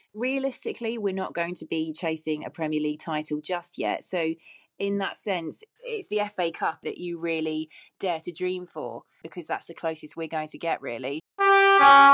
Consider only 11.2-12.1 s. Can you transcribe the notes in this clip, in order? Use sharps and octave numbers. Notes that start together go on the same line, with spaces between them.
G4
C#4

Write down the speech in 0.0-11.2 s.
Realistically, we're not going to be chasing a Premier League title just yet, so in that sense, it's the FA Cup that you really dare to dream for because that's the closest we're going to get, really.